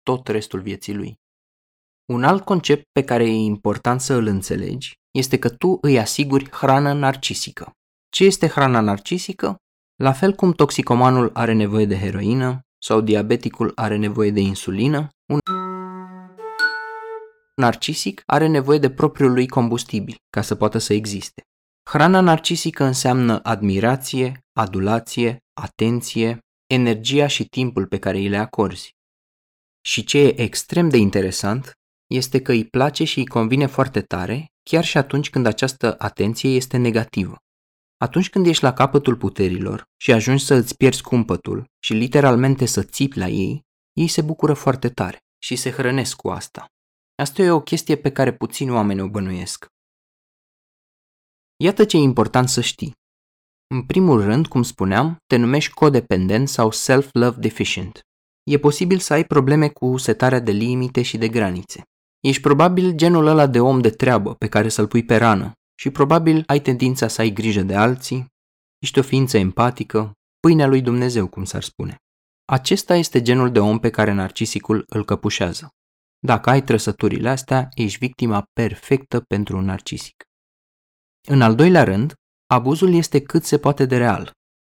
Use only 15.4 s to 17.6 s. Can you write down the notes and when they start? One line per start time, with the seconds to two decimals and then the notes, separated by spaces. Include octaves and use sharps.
15.47 F#3 E6
16.38 A4
16.59 F#6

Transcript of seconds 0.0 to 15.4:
tot restul vieții lui. Un alt concept pe care e important să îl înțelegi este că tu îi asiguri hrană narcisică. Ce este hrana narcisică? La fel cum toxicomanul are nevoie de heroină sau diabeticul are nevoie de insulină, un